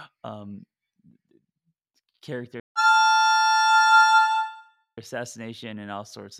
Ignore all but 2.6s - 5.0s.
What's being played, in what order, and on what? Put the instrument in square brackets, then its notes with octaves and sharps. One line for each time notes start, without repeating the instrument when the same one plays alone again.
[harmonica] A5 F6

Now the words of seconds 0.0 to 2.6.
um, character